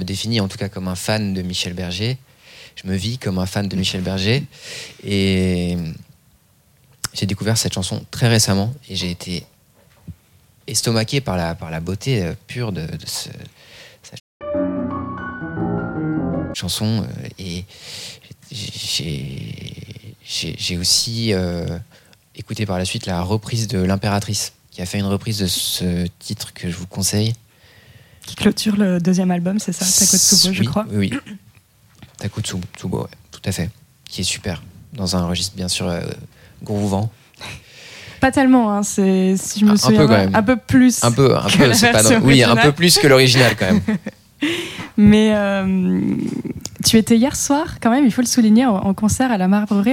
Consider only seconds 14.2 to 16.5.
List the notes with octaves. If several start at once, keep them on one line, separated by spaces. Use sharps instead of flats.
D5
F#2
B2
C#6
F#6
E3
A#1
F6
D#3
F1
C#5